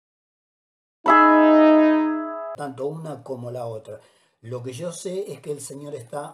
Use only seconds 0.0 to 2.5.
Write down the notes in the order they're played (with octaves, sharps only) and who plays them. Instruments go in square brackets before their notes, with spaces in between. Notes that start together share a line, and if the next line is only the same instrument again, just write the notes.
[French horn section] D#4 [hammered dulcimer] G#4 E5 B5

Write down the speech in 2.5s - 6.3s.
tanto una como la otra. Lo que yo sé es que el Señor está